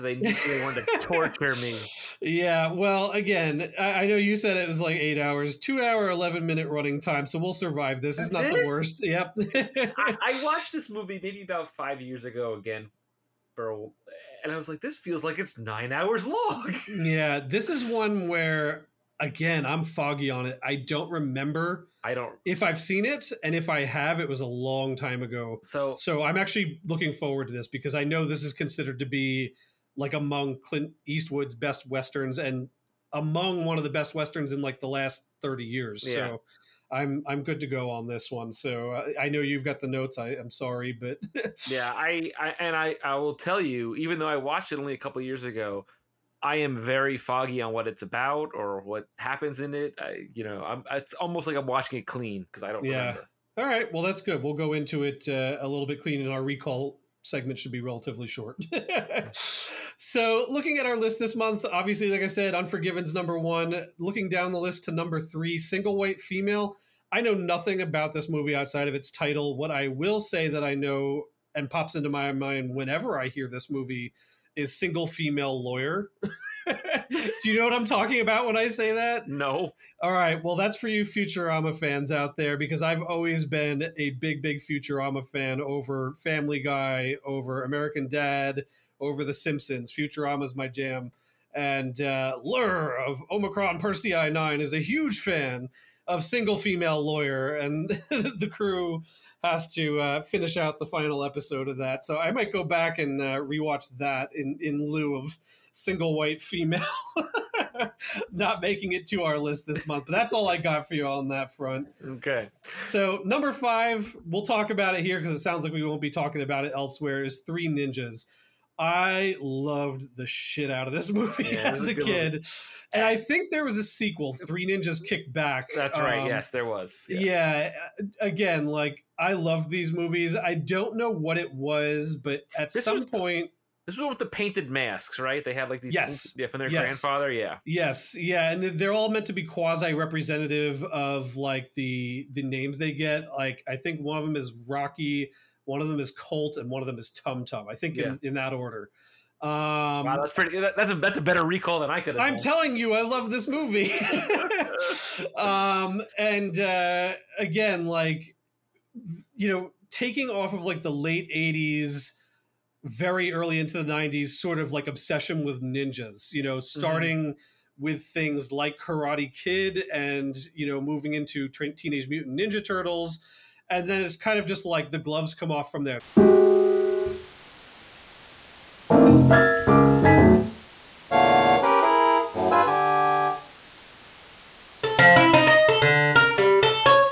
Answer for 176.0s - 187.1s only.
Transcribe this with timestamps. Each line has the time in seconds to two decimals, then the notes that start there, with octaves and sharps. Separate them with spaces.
176.17 G#3 F#4 G4
178.90 E3 A3 A#3 C4 D4 D#4
179.09 F1
179.30 A#4 E5 F6 G#6 A6
179.67 C#2 A#4 D6
180.02 F#1 D#4 A4 G#5 B6
180.17 E2 A2 F#3
181.12 E2 A#2 D3 A3 C#5 F5
181.62 C#4 G4 A#4 B4
181.82 E4 G#4 A#4
182.35 F#2 A2
182.51 G2 F4 B4 G#5 E6
182.67 D3 G4 G#5
184.84 A4
184.99 F3
185.16 E4
185.33 D#4
185.47 D#5
185.69 A4
185.82 D3
186.16 A#4
186.38 G3
186.63 A4
186.86 C#5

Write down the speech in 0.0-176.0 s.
They, they wanted to torture me. Yeah. Well, again, I, I, know you said it was like eight hours, two hour, 11 minute running time. So we'll survive this. That's it's not it? the worst. Yep. I, I watched this movie maybe about five years ago again and I was like, this feels like it's nine hours long. yeah, this is one where again, I'm foggy on it. I don't remember. I don't if I've seen it, and if I have, it was a long time ago. So, so I'm actually looking forward to this because I know this is considered to be like among Clint Eastwood's best westerns and among one of the best westerns in like the last 30 years. Yeah. So I'm I'm good to go on this one. So uh, I know you've got the notes. I, I'm sorry, but yeah, I, I and I I will tell you, even though I watched it only a couple years ago, I am very foggy on what it's about or what happens in it. I, you know, I'm, it's almost like I'm watching it clean because I don't Yeah. remember. all right. Well, that's good. We'll go into it uh, a little bit clean, and our recall segment should be relatively short. so, looking at our list this month, obviously, like I said, Unforgiven's number one. Looking down the list to number three, Single White Female. I know nothing about this movie outside of its title. What I will say that I know and pops into my mind whenever I hear this movie is Single Female Lawyer. Do you know what I'm talking about when I say that? No, All right. Well, that's for you Futurama fans out there because I've always been a big, big Futurama fan over Family Guy, over American Dad, over The Simpsons. Futurama's my jam. And uh, Lrrr of Omicron Persei 9 is a huge fan of Single Female Lawyer. And the crew has to uh, finish out the final episode of that. So I might go back and uh, rewatch that in, in lieu of Single White Female. Not making it to our list this month, but that's all I got for you on that front. okay, So number five, we'll talk about it here because it sounds like we won't be talking about it elsewhere. Is Three Ninjas. I loved the shit out of this movie Yeah, as a kid, and I think there was a sequel, Three Ninjas Kick Back. that's right. Um, yes, there was. Yeah. again, like I loved these movies. I don't know what it was, but at This some point, This was with the painted masks, right? They had like these. Yes. Yeah, from their Yes. grandfather. Yeah. Yes, yeah, and they're all meant to be quasi representative of like the the names they get. Like I think one of them is Rocky, one of them is Colt, and one of them is Tum Tum. I think in, in that order. Um, Wow, that's pretty. That, that's a that's a better recall than I could have. I'm done. telling you, I love this movie. um, and uh, again, like you know, taking off of like the late '80s, very early into the '90s, sort of like obsession with ninjas. You know, starting with things like Karate Kid, and you know, moving into Tra- Teenage Mutant Ninja Turtles. And then it's kind of just like the gloves come off from there.